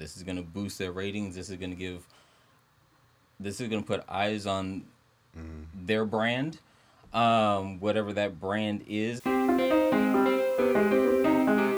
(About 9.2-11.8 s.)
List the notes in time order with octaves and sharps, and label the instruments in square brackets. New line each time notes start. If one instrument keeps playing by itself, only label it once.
[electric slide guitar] C4 [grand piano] G4
[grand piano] F4
[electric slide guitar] C5
[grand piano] D#4
[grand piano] G#3 [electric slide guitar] C4
[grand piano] G3
[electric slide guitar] C5
[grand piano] B3 [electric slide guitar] G4
[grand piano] G#3
[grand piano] C4 [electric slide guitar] G4
[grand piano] B3
C4
[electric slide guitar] C4 [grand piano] D#4
[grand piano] G#3
[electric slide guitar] G4